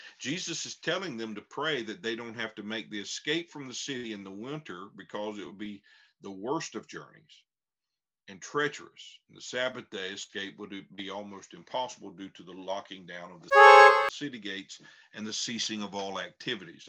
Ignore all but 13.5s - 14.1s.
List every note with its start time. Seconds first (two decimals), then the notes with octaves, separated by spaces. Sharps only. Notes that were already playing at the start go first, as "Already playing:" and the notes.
13.52 C#5
13.56 G#4
13.59 A4
13.62 C#6
13.66 C5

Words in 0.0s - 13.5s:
Jesus is telling them to pray that they don't have to make the escape from the city in the winter because it would be the worst of journeys and treacherous. The Sabbath day escape would be almost impossible due to the locking down of the